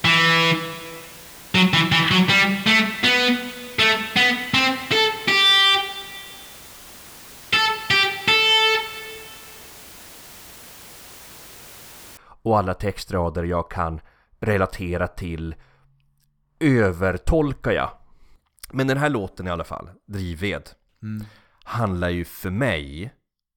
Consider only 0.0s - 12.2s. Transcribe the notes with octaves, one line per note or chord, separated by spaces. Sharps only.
E3
F#3
E3
E3
F#3
G3
A3
B3
A3
B3
C4
A4
G4
A4
G4
A4